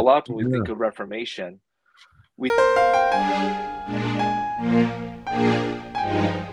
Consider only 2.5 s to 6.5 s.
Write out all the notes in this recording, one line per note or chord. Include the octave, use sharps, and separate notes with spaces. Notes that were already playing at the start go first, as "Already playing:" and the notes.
Already playing: A#4
C5
F5
G5
G3 D4 G#4 G#5
A#2 G#3 D4
G#5
A#2 F3 A#3
A#2 F3 A#3 D4 G#4 G5
G#5
G2 F3 G#3 D#4 G5